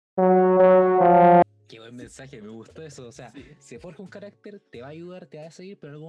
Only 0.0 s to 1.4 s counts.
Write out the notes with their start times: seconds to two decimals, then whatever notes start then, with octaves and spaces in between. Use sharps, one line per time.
0.18 F#3
0.60 F#3
1.01 F3